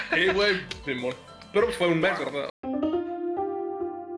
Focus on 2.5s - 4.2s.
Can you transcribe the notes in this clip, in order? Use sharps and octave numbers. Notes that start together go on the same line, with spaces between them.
C4
D4
D#4
F4
G4
F4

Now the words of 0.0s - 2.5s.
Sí, güey, Simón. Pero pues fue un mes, ¿verdad?